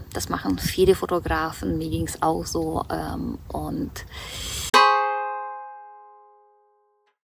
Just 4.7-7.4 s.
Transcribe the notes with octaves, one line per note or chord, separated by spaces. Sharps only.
G#4 C5 B5 C#6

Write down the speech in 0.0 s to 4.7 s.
das machen viele Fotografen, mir ging es auch so. Ähm, und